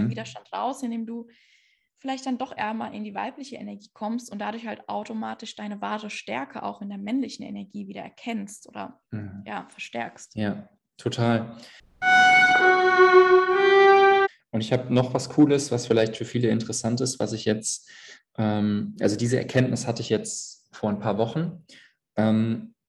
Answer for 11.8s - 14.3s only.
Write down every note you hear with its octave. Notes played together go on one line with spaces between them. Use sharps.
F#5
F#4
G4